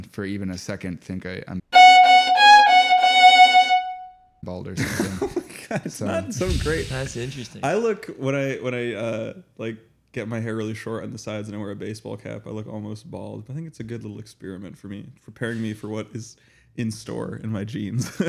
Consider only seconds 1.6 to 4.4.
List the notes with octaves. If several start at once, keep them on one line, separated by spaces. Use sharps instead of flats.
F#5
F#5
G#5
F#5
F#5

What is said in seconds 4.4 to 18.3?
bald or something. God, it's So- not so great. that's interesting I look when I when I uh, like get my hair really short on the sides and I wear a baseball cap, I look almost bald. But I think it's a good little experiment for me, preparing me for what is in store in my jeans,